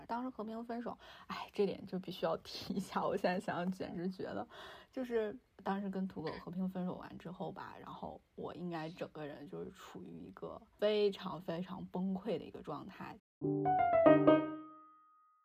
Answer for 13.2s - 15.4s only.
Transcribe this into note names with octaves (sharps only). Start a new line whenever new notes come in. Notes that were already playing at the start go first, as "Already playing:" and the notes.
D3 G3
F#5
F5
E5
D3 G3 D#4 D#5
D#4 D#5